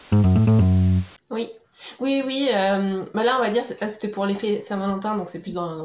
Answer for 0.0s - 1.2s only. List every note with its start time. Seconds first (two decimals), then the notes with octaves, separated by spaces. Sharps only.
0.12 G#2
0.24 F#2
0.36 A2
0.47 A2
0.59 F#2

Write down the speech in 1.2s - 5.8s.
Oui. Oui, oui. Euh, bah là, on va dire, là, c'était pour l'effet Saint-Valentin, donc c'est plus, on